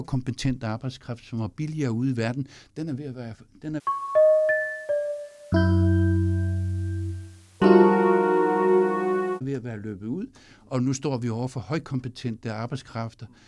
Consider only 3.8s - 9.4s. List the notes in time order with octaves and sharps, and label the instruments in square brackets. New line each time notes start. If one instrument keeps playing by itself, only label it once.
[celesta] C#6
D#5
A6
D5
[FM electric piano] F#2 E4 G6
[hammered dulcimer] F3 F5 [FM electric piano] G3 D#4 F4 [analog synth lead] F#4 [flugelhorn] A#4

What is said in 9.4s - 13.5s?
ved at være løbet ud, og nu står vi over for højkompetente arbejdskræfter